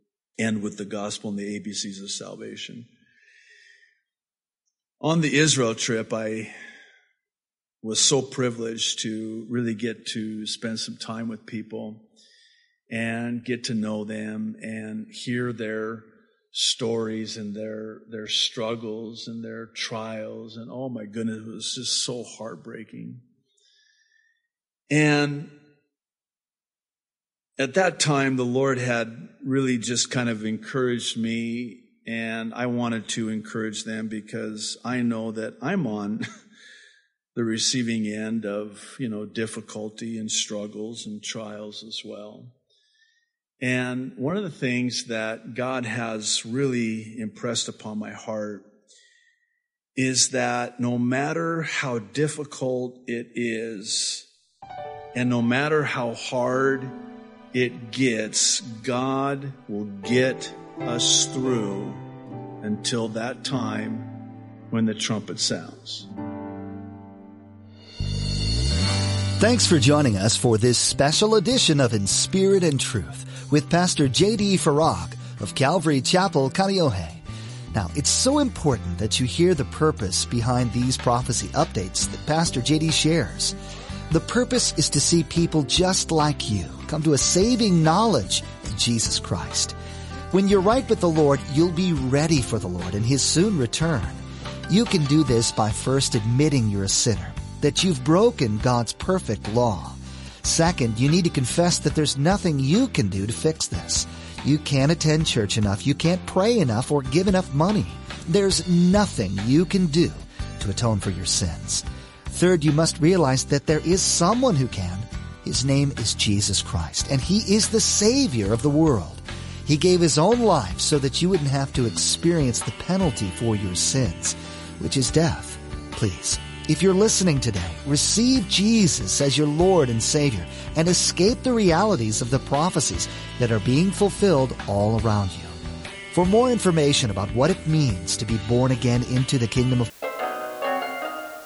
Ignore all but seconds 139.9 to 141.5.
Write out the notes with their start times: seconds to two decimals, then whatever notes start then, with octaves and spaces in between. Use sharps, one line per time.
140.02 C5 E5
140.19 B2 F#3 D#4
140.62 F#3 C4 C#5
140.82 F5
141.02 D#4 F5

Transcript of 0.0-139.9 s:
end with the gospel and the ABCs of salvation. On the Israel trip, I was so privileged to really get to spend some time with people and get to know them and hear their stories and their their struggles and their trials. And oh my goodness it was just so heartbreaking. And at that time the lord had really just kind of encouraged me and i wanted to encourage them because i know that i'm on the receiving end of, you know, difficulty and struggles and trials as well. And one of the things that God has really impressed upon my heart is that no matter how difficult it is, and no matter how hard it gets, God will get us through until that time when the trumpet sounds. Thanks for joining us for this special edition of In Spirit and Truth with Pastor J.D. Farag of Calvary Chapel, Kaneohe. Now, it's so important that you hear the purpose behind these prophecy updates that Pastor J.D. shares. The purpose is to see people just like you come to a saving knowledge of Jesus Christ. When you're right with the Lord, you'll be ready for the Lord and His soon return. You can do this by first admitting you're a sinner that you've broken God's perfect law. Second, you need to confess that there's nothing you can do to fix this. You can't attend church enough, you can't pray enough, or give enough money. There's nothing you can do to atone for your sins. Third, you must realize that there is someone who can. His name is Jesus Christ, and He is the Savior of the world. He gave His own life so that you wouldn't have to experience the penalty for your sins, which is death. Please if you're listening today, receive Jesus as your Lord and Savior and escape the realities of the prophecies that are being fulfilled all around you. For more information about what it means to be born again into the kingdom of